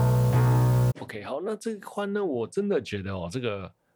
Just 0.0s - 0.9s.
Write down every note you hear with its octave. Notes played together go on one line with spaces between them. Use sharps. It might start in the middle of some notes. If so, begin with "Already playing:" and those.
Already playing: B1 B2 A3
B1 B2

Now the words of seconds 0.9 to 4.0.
OK，好，那这一关呢，我真的觉得哦，这个